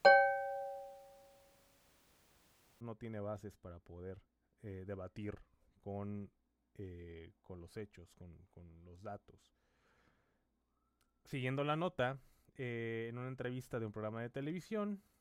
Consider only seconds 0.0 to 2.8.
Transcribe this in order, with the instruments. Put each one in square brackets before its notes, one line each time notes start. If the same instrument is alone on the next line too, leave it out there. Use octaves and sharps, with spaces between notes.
[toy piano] C#5 G5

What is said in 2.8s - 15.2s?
no tiene bases para poder eh, debatir con, con los hechos, con, con, los datos. Siguiendo la nota, en una entrevista de un programa de televisión